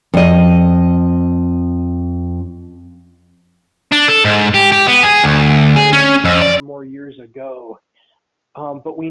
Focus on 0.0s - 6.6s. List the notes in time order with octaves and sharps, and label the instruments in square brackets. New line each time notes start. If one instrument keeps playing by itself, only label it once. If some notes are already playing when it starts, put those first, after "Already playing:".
[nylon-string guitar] F2 D#5
[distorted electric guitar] D4
A4
G#2
G4
G4
B3
G#4
D2
G#4
C#4
F2
D5